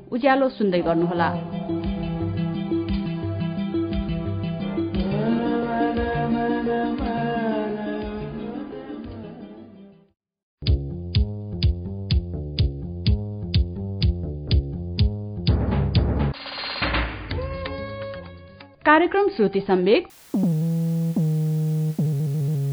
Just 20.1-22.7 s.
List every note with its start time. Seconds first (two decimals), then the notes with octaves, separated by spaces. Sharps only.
20.34 F#3
20.43 E3
20.52 D#3
20.62 E3
21.16 D#3
21.99 C#3
22.06 D#3
22.13 C#3
22.20 D#3
22.26 C#3
22.34 D#3
22.41 C#3
22.48 D#3
22.55 C#3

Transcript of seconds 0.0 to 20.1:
उज्यालो सुन्दै गर्नुहोला। कार्यक्रम श्रुति सम्वेक